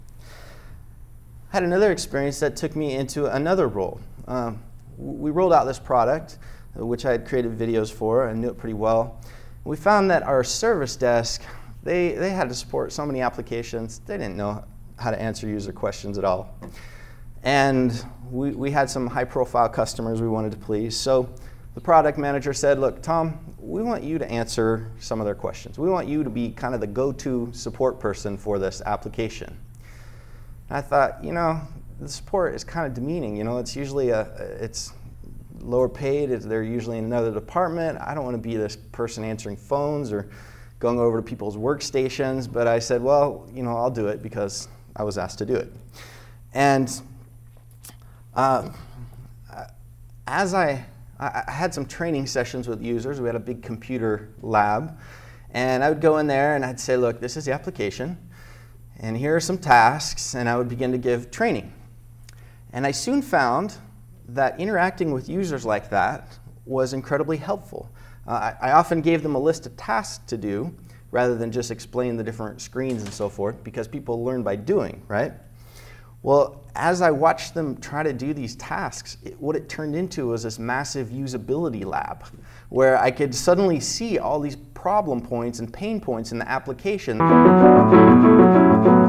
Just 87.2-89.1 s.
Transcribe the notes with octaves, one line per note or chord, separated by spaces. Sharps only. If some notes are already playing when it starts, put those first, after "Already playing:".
Already playing: E3
B3 E4
F#3
B3 D4 F#4
A2
F#3 A3 E4
B2
A3 E4
F#3
C#4 E4
A2
F#3 B3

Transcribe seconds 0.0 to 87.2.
I had another experience that took me into another role. Um, we rolled out this product, which I had created videos for and knew it pretty well. We found that our service desk, they, they had to support so many applications, they didn't know how to answer user questions at all. And we, we had some high profile customers we wanted to please. So the product manager said, Look, Tom, we want you to answer some of their questions. We want you to be kind of the go to support person for this application. And I thought, you know, the support is kind of demeaning. You know, it's usually a, it's lower paid, they're usually in another department. I don't want to be this person answering phones or going over to people's workstations. But I said, well, you know, I'll do it because I was asked to do it. And uh, as I I, had some training sessions with users. We had a big computer lab. And I would go in there and I'd say, look, this is the application, and here are some tasks, and I would begin to give training. And I soon found that interacting with users like that was incredibly helpful. Uh, I, I, often gave them a list of tasks to do rather than just explain the different screens and so forth because people learn by doing, right? Well, as I watched them try to do these tasks, it, what it turned into was this massive usability lab where I could suddenly see all these problem points and pain points in the application